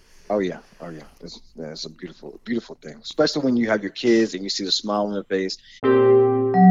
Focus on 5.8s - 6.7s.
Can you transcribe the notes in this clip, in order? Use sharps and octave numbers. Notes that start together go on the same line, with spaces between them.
A#2 C4 G4
F#3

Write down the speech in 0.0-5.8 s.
Oh yeah, oh yeah, that's that's a beautiful, beautiful thing. Especially when you have your kids and you see the smile on their face,